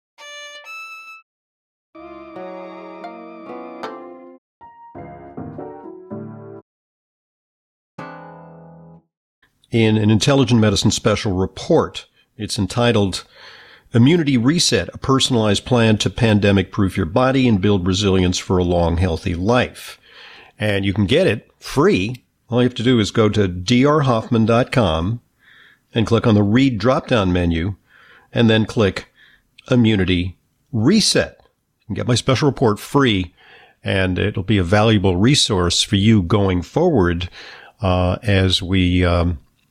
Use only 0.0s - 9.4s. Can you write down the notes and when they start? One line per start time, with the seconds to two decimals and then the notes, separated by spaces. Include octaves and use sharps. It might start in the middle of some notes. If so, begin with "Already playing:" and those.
0.18 D5
0.65 E6
1.95 C#2 E4 F4 D#5 D6
2.36 F#3 G#4 C#5 A#5
3.04 A#3 F5
3.46 B3 C#4 F4
3.83 D3 E3 C4 G4
4.61 A#5
4.95 C#2 G2 E3 C7
5.37 G1 D#2 A2 C3 D#3
5.58 D4 F#4 A4 A#4 G5 A#5
5.83 F#3 E4
6.10 A2 D3 G3 A3
7.99 E2 E3 G#3 B3 C4 D4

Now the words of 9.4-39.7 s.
in an intelligent medicine special report. It's entitled Immunity Reset, a personalized plan to pandemic proof your body and build resilience for a long, healthy life. And you can get it free. All you have to do is go to drhoffman.com and click on the read drop down menu and then click immunity reset. and get my special report free and it'll be a valuable resource for you going forward uh, as we, um,